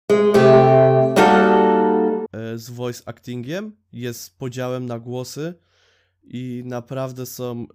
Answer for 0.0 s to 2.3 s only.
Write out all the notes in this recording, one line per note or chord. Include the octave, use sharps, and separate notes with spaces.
G#3
C3 A3 G4
G3 A#3 D#4 F#4 A4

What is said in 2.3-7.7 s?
e, z voice actingiem, jest podziałem na głosy i naprawdę są